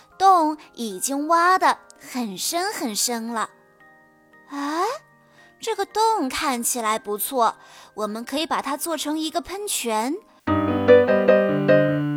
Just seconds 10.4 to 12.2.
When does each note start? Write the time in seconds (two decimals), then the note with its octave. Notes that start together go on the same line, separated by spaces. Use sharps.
10.47 G2 D#4
10.68 B3
10.87 B3 B4 D5
11.07 G3 C5 D#5
11.28 G3 C5 D#5
11.49 D3
11.68 D3 C5 D#5
11.88 D3